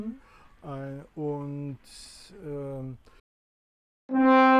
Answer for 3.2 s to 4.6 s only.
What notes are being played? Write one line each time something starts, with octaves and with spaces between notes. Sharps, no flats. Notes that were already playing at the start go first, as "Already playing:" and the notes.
C4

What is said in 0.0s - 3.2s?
Mhm. Äh, und äh,